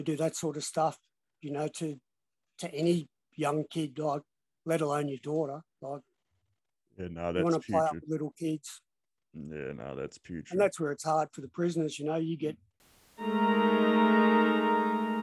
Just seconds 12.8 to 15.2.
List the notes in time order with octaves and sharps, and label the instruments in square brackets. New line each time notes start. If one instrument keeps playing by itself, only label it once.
[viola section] G#3 A3 D#4 A#4 A#5